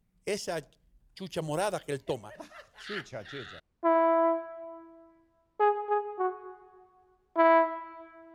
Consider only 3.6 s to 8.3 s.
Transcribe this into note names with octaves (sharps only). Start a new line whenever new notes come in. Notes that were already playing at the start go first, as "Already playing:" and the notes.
E4
G#4
G#4
F#4
E4